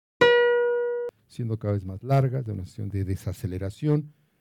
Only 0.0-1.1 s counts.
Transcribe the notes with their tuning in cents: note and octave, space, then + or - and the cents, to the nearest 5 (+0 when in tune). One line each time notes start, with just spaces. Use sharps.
B4 -45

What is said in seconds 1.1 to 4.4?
siendo cada vez más largas, de una sesión de desaceleración,